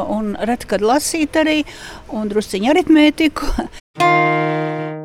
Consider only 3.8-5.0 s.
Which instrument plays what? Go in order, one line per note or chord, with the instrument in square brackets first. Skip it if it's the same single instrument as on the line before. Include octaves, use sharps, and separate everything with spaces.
[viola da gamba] D#3 [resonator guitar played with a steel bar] F4